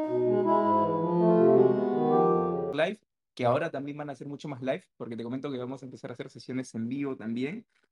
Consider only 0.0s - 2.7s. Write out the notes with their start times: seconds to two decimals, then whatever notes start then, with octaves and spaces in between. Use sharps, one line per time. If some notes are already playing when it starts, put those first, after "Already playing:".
Already playing: D#4
0.08 B2
0.27 G#3
0.45 G#3 E4
0.64 G#2
0.81 E3
1.00 F3
1.19 A3
1.27 F4
1.37 C3
1.55 G#3 F#4
1.74 B3
1.92 D#3
2.10 F3 G4
2.29 F2
2.48 C#3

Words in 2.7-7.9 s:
Live, que ahora también van a ser mucho más live, porque te comento que vamos a empezar a hacer sesiones en vivo también.